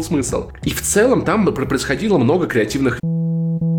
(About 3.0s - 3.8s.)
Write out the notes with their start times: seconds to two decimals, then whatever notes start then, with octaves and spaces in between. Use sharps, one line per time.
3.03 E3
3.61 E3